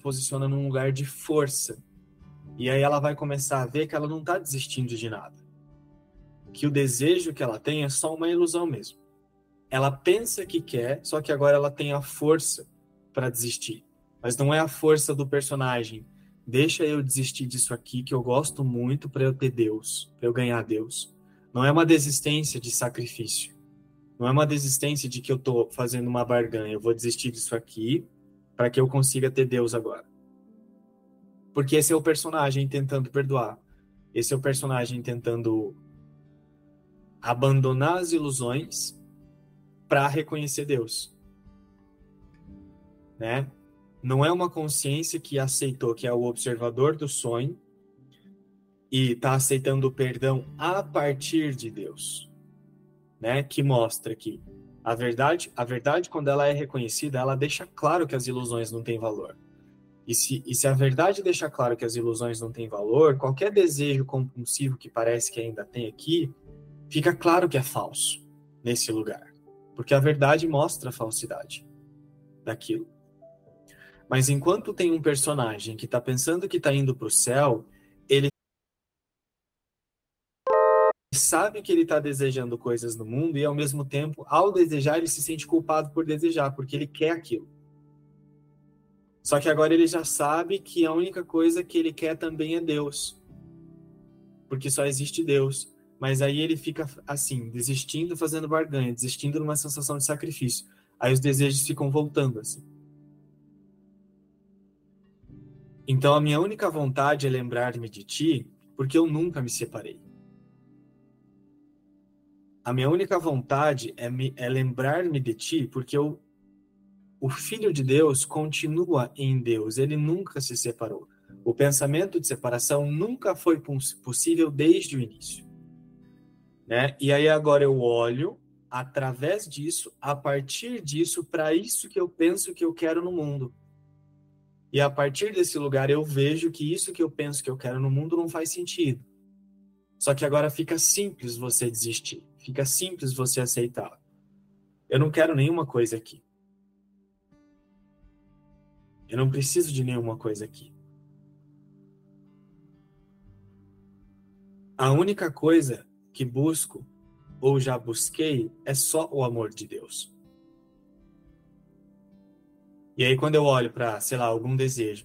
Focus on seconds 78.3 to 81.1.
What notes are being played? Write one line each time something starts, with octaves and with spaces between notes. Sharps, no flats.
A4 C5 D#5